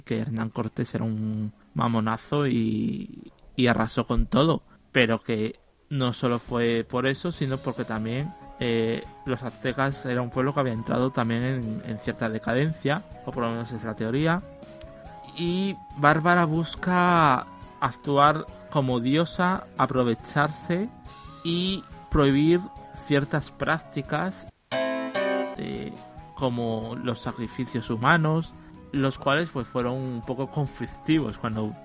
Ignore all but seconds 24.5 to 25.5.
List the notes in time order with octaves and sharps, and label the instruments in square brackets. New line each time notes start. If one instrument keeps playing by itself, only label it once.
[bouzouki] A3 C4 E4
G3 C4 D#4 F#4